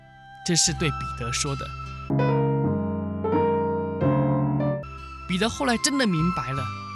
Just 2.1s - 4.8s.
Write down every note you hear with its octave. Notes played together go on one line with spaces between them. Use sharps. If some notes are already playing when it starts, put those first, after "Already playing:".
Already playing: C#2 C#3 E3
B4
A#4
F#2 D#3 G#3
A4
F#2 D#3 G#3 A#4
D2 C#3 F#3 C5
D5